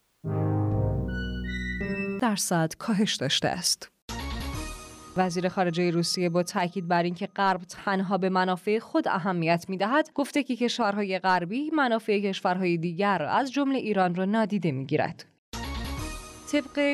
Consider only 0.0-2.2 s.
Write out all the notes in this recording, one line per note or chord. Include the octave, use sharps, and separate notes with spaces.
G#2 C3 D#3
B1
F#6
A#6 B6
G3 E7